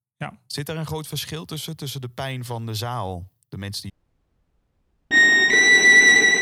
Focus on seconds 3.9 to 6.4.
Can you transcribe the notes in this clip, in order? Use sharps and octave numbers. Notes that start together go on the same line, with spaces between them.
A#6
B6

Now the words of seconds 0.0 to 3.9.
Zit er een groot verschil tussen, tussen de pijn van de zaal, de mensen die